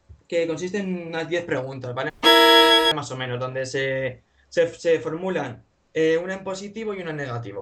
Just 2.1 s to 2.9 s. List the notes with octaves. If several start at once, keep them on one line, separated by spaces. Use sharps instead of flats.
E4 A#4 G#6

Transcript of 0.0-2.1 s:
que consiste en unas 10 preguntas, ¿vale?